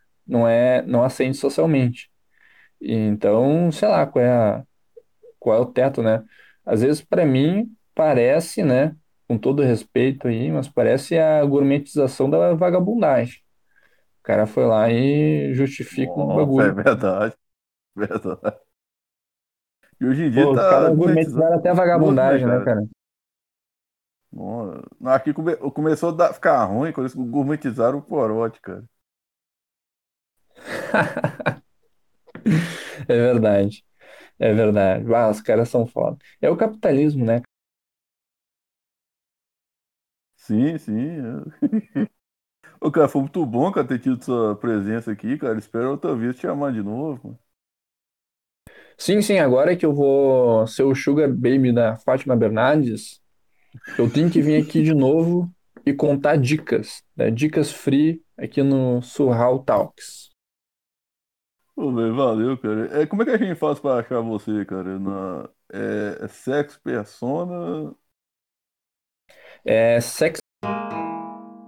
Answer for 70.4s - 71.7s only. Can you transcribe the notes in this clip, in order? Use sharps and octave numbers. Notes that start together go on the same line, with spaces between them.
G#3 A#3
E3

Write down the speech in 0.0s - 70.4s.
não é, não ascende socialmente. Então, sei lá, qual é a, qual é o teto, né? Às vezes, para mim, parece, né, com todo respeito aí, mas parece a gourmetização da vagabundagem. O cara foi lá e justifica um Nossa, é bagulho. verdade, verdade. E hoje em dia Pô, os tá caras gourmetizando gourmetizaram até a vagabundagem, né, cara? Nossa, Aqui come- começou a ficar ruim quando eles gourmetizaram o corote, cara. É verdade. É verdade. Ah, os caras são foda. É o capitalismo, né? Sim, sim. é. Ô, cara, foi muito bom, cara, ter tido sua presença aqui, cara. Espero outra vez te chamar de novo. mano. Sim, sim, agora que eu vou ser o Sugar Baby da Fátima Bernardes, eu tenho que vir aqui de novo e contar dicas, né? Dicas free aqui no Surreal Talks. Ô, velho, valeu, cara. É, como é que a gente faz pra achar você, cara? Na, é, é Sex Persona É Sex